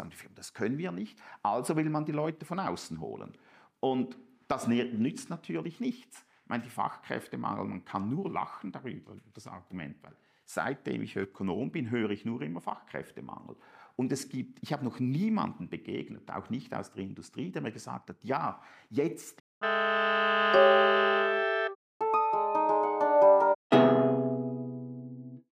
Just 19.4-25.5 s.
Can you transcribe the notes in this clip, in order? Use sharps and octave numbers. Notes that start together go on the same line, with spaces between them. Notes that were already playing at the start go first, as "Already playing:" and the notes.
G#3 A4 E5 G5
G4 C#5
A4
D#6
G#3
D#4
G#3
F#5
D4
G3
A#4
C3 B3 E4 G#4 E5